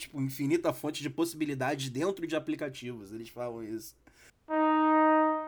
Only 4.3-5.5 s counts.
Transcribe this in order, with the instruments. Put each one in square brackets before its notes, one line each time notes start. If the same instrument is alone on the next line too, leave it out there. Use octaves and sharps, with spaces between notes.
[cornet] D#4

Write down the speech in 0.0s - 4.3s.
Tipo, infinita fonte de possibilidades dentro de aplicativos. Eles falam isso.